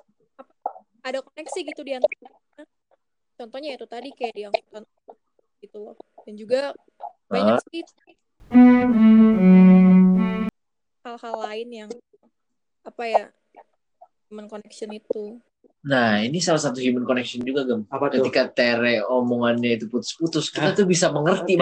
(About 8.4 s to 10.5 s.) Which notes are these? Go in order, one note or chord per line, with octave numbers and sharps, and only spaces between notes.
B3
A3
F#3
A3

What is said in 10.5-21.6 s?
hal-hal lain yang apa ya human connection itu. Nah ini salah satu human connection juga gem. Apa tuh? ketika Tere omongannya itu putus-putus kita tuh bisa mengerti Iya.